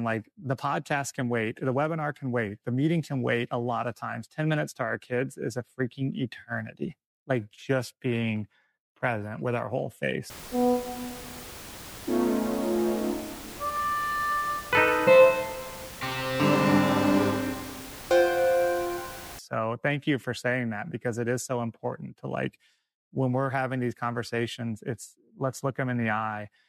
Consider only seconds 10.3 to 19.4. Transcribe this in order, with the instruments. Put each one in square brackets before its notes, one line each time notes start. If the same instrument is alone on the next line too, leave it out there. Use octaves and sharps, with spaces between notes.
[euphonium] B3
[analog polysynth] A3 B3 C#4 D#4 F4
[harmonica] D5
[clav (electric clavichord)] D#4 A4 B4
[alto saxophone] C5 [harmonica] E5 A5
[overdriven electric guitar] C4 G4
[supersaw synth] G#2 G3 D4 [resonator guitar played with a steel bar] D3
[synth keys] F4 C5 F#5 G5 D7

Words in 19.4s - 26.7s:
So thank you for saying that because it is so important to like, when we're having these conversations, it's let's look them in the eye